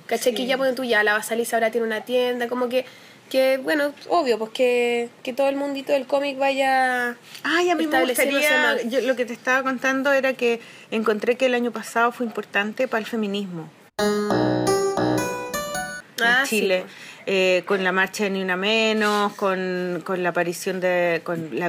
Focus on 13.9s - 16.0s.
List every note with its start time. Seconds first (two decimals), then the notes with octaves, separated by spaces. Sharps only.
13.99 G#3
14.31 B1
14.67 G4
14.97 B1
15.18 B4
15.54 D5
15.75 F#5